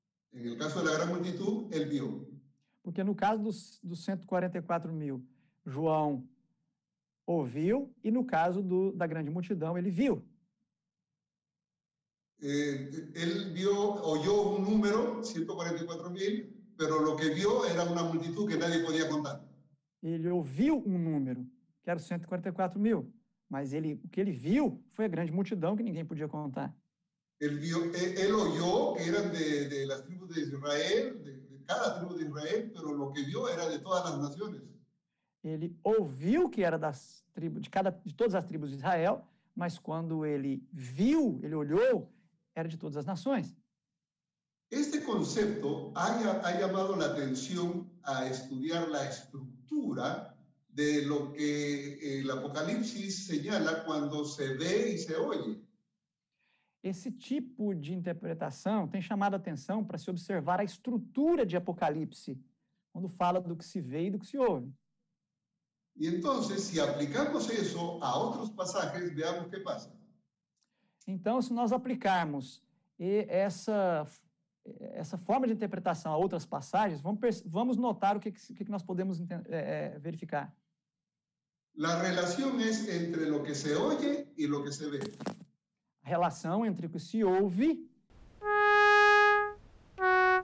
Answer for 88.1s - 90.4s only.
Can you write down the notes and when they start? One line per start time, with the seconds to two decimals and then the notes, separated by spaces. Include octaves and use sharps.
88.44 G#4
90.01 F#4